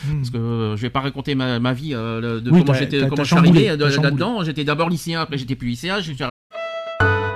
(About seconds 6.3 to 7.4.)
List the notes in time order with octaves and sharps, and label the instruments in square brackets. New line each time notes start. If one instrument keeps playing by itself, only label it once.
[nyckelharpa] E5
[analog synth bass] G2 [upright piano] A4 [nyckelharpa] B4 D#6 [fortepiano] F#6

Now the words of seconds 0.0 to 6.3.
hein. Parce que euh, je vais pas raconter ma, ma vie euh, de Oui, comment j'étais, comment je suis arrivé chamboulé. là-dedans. J'étais d'abord lycéen, après j'étais plus lycéen.